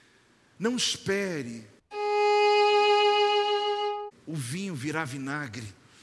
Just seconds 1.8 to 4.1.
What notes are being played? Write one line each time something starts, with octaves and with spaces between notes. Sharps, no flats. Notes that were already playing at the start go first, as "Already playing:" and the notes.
G#4